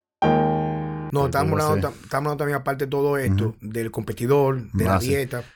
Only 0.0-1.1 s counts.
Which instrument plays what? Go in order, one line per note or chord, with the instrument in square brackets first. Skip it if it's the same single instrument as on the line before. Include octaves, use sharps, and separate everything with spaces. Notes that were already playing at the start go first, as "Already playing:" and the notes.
[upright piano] D#2 D#3 G#3 G5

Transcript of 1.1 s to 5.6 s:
No, estamos, hablando, también aparte de todo esto, del competidor, de la ah, dieta.